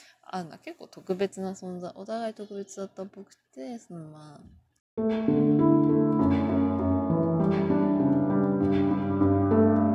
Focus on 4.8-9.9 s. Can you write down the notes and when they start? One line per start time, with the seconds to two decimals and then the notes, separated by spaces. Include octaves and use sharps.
4.98 A3
5.28 D3
5.59 E4
5.89 A3
6.19 F#2
6.49 F#2
6.79 F#2
7.10 E3
7.40 G3
7.70 D4
8.00 C#3
8.30 G3
8.60 G2
8.91 G2
9.21 G2
9.51 A3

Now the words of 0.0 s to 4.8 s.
アンナ結構特別な存在、お互い特別だったっぽくて、そのま